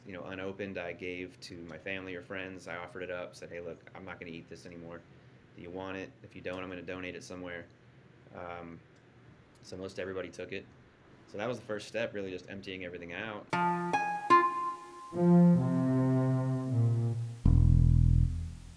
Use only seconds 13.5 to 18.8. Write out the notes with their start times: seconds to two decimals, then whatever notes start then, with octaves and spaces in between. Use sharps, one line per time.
13.53 F3
13.93 G#5
14.30 F4
15.15 F3
15.60 C3
16.68 A#2
17.45 E1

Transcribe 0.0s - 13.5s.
you know, unopened, I gave to my family or friends. I offered it up. Said, hey, look, I'm not going to eat this anymore. Do you want it? If you don't, I'm going to donate it somewhere. Um, so most everybody took it. So that was the first step, really just emptying everything out,